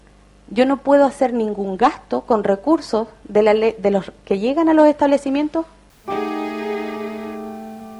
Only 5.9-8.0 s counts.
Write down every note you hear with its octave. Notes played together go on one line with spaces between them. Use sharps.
A3 D#4 G4 G#4 F#5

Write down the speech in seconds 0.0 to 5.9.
yo no puedo hacer ningún gasto con recursos de, la ley- de los que llegan a los establecimientos